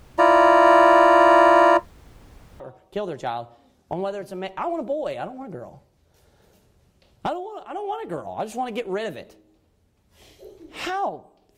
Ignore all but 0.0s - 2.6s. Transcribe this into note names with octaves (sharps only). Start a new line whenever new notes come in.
E4 F4 D5 A#5